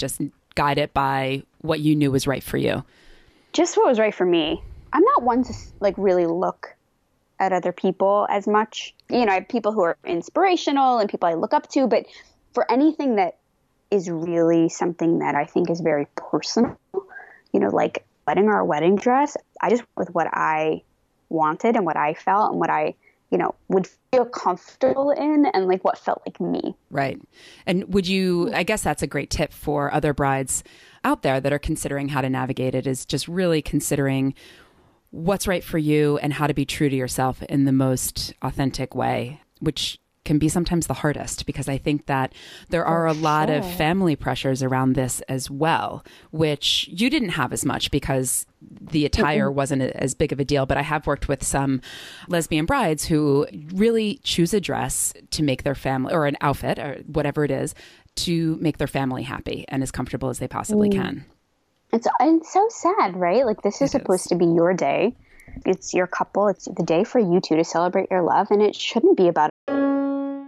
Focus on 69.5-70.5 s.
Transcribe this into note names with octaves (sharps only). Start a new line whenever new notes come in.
C#4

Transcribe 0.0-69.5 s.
just guided by what you knew was right for you? Just what was right for me. I'm not one to like really look at other people as much. You know, I have people who are inspirational and people I look up to, but for anything that is really something that I think is very personal, you know, like wedding or a wedding dress, I just with what I wanted and what I felt and what I you know, would feel comfortable in and like what felt like me. Right. And would you, I guess that's a great tip for other brides out there that are considering how to navigate it is just really considering what's right for you and how to be true to yourself in the most authentic way, which can be sometimes the hardest because I think that there are a lot of family pressures around this as well, which you didn't have as much because the attire mm-hmm. wasn't as big of a deal. But I have worked with some lesbian brides who really choose a dress to make their family or an outfit or whatever it is to make their family happy and as comfortable as they possibly mm. can. It's, it's so sad, right? Like, this is it supposed is. to be your day it's your couple. It's the day for you two to celebrate your love, and it shouldn't be about